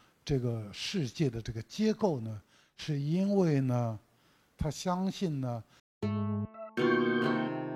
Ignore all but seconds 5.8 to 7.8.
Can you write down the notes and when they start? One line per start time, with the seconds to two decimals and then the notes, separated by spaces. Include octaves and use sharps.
6.02 G#2 G#3 A3
6.54 E5
6.77 B2 D#3 A#3 F4 C#6 G6
7.22 C3 D#3 A3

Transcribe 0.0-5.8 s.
这个世界的这个结构呢，是因为呢，他相信呢，